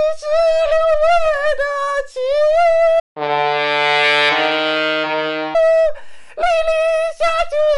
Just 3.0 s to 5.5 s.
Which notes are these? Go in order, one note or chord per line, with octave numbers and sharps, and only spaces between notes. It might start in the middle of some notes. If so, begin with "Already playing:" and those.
D3
D#3
D#3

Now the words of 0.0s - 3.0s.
是六月的晴，